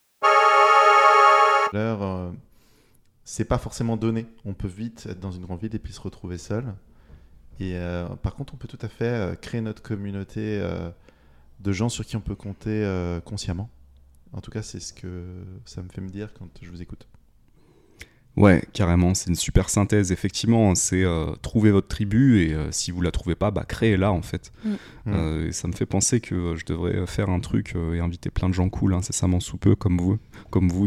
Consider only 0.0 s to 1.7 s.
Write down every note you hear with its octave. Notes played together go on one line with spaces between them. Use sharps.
G#4 A4 C#5 D#5 C#6 F6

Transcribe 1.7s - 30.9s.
l'heure, c'est pas forcément donné. On peut vite être dans une grande ville et puis se retrouver seul. Et par contre, on peut tout à fait créer notre communauté de gens sur qui on peut compter consciemment. En tout cas, c'est ce que ça me fait me dire quand je vous écoute. Ouais, carrément, c'est une super synthèse. Effectivement, c'est euh, trouver votre tribu et euh, si vous la trouvez pas, bah créez-la en fait. Mm. Euh, et ça me fait penser que euh, je devrais faire un truc euh, et inviter plein de gens cool incessamment sous peu, comme vous, comme vous